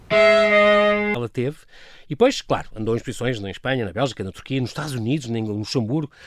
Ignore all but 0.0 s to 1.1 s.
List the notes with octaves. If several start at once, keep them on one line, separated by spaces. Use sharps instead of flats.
G#3 E5
D#5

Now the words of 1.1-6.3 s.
ela teve. E depois, claro, andou em exposições na Espanha, na Bélgica, na Turquia, nos Estados Unidos, no Luxemburgo,